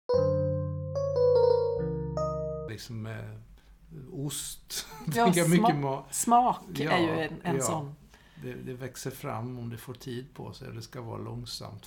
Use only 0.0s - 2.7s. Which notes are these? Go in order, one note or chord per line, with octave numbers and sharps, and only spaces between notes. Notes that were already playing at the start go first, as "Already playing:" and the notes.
B4
F#2 D3 C5
C#5
B4
A#4
B4
A#4
C#2 C#3 E3
D#5